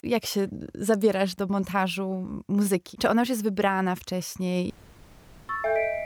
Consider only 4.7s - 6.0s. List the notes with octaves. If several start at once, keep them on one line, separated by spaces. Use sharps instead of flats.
C#6 E6 A6
A4 E5 G6
D#5 B6 D7